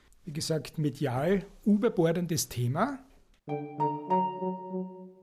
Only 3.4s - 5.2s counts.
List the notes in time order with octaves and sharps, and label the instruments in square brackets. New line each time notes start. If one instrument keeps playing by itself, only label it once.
[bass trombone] D3 [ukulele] G5
[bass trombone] D3 [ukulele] A#5
[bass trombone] F#3 [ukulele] A#5
[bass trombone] F#3
F#3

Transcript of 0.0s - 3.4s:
Wie gesagt, medial überbordendes Thema.